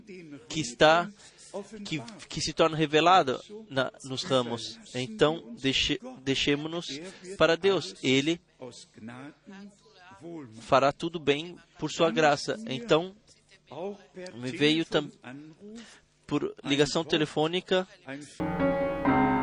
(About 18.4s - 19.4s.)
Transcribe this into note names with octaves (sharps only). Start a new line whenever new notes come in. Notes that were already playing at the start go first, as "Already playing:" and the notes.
Already playing: F2 D#3 C#4
C#4
C#2 C#3 C4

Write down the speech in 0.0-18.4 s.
que está que, que se torna revelada nos ramos. Então, deixe, deixemos-nos para Deus. Ele fará tudo bem por sua graça. Então, me veio por ligação telefônica